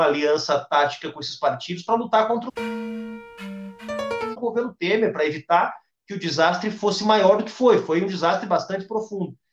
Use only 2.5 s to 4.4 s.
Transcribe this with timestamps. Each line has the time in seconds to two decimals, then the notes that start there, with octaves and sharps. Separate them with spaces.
2.57 A3 A#4
3.39 G3
3.80 A3
3.89 D5
3.99 C#5
4.11 A#4
4.21 A#3 A4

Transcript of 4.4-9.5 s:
o governo Temer, para evitar que o desastre fosse maior do que foi. Foi um desastre bastante profundo.